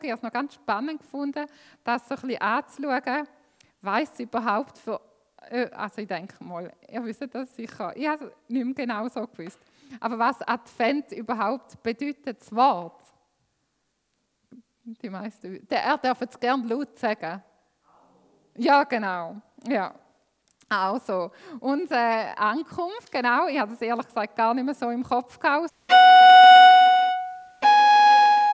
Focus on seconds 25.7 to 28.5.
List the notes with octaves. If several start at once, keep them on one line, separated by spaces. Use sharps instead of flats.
F#5
G#5